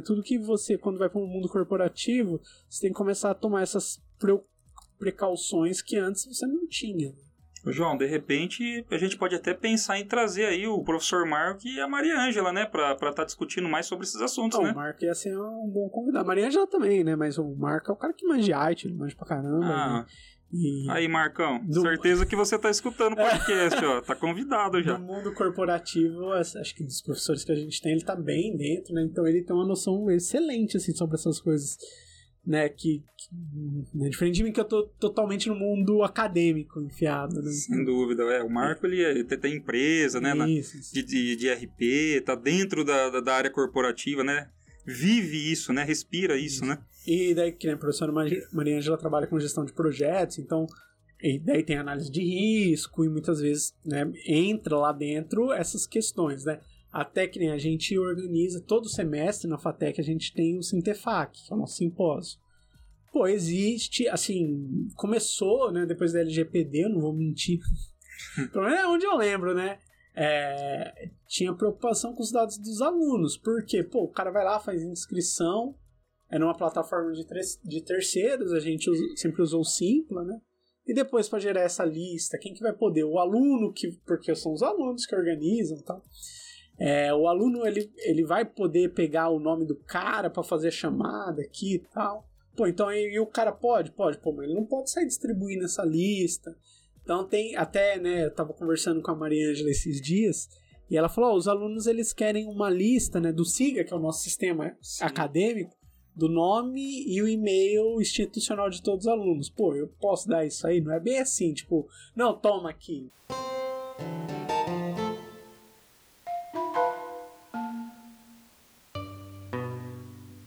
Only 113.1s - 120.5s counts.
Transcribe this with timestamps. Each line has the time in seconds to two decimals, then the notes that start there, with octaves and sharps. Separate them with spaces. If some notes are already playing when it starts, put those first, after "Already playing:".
113.30 C4 C5
113.99 D3 E3 F#3
114.29 D3 G3 F#4
114.49 D#4 F#4 A#4 A5
114.67 F3 F4
114.96 A#2 A3 A4
116.27 F5
116.54 D#4 F4 E5 B5
116.74 B4 F5 A5 B5 C6
117.54 A#3 A5
118.95 G2 D5
119.53 B2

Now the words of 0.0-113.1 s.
Tudo que você, quando vai para o mundo corporativo, você tem que começar a tomar essas precauções que antes você não tinha. João, de repente a gente pode até pensar em trazer aí o professor Marco e a Maria Ângela, né, para estar tá discutindo mais sobre esses assuntos, não, né? O Marco ia ser um bom convidado. A Maria Ângela também, né, mas o Marco é o cara que manja de arte, ele manja pra caramba. Ah. Né? E Aí, Marcão, do... certeza que você está escutando o podcast, ó. Tá convidado já. No mundo corporativo, acho que dos professores que a gente tem, ele tá bem dentro, né? Então ele tem uma noção excelente, assim, sobre essas coisas, né? Que, que né? diferente de mim, que eu tô totalmente no mundo acadêmico enfiado, né? Sem dúvida, é. O Marco, ele, ele é, tem empresa, né? Isso, na, de, de, de, RP, tá dentro da, da, da área corporativa, né? vive isso, né? Respira isso, isso. né? E daí, que a professora Maria Angela trabalha com gestão de projetos, então e daí tem análise de risco e muitas vezes né, entra lá dentro essas questões, né? Até que nem a gente organiza todo semestre na FATEC, a gente tem o Sintefac, que é o nosso simpósio. Pô, existe, assim, começou, né, depois da LGPD, eu não vou mentir, pelo menos é onde eu lembro, né? é, tinha preocupação com os dados dos alunos, porque pô, o cara vai lá, faz inscrição, é numa plataforma de, de terceiros, a gente usa, sempre usou o Simpla, né? E depois para gerar essa lista, quem que vai poder? O aluno, que porque são os alunos que organizam, tá? É, o aluno ele, ele vai poder pegar o nome do cara para fazer a chamada aqui e tal. Pô, então e, e, o cara pode? Pode, pô, mas ele não pode sair distribuindo essa lista. Então tem até, né, eu tava conversando com a Maria Ângela esses dias, e ela falou, oh, os alunos eles querem uma lista, né, do SIGA, que é o nosso sistema Sim. acadêmico, do nome e o e-mail institucional de todos os alunos. Pô, eu posso dar isso aí? Não é bem assim, tipo, não, toma aqui.